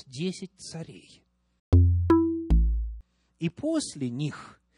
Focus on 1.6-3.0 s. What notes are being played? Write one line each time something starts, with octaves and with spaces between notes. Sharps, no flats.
F2
E4
A1